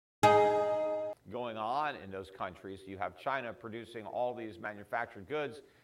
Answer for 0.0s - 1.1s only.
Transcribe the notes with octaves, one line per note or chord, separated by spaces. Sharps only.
D#4 G#4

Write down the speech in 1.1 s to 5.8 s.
going on in those countries. You have China producing all these manufactured goods.